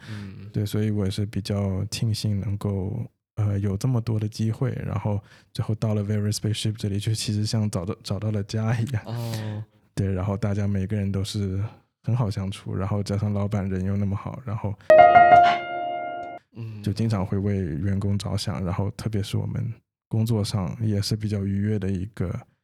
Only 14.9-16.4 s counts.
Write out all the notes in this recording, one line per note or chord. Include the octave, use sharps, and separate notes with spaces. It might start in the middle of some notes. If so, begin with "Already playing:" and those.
Already playing: D#5
F5
F5
F5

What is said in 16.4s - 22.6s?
嗯，就经常会为员工着想，然后特别是我们工作上也是比较愉悦的一个